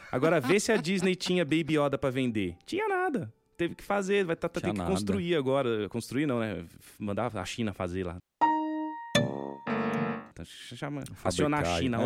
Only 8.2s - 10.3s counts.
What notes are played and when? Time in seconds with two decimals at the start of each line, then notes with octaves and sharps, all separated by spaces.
8.41 D#4 A#5
9.15 C#2 D5
9.67 G1 A3 A#3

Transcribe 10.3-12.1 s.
Tá, chama, acionar a China né?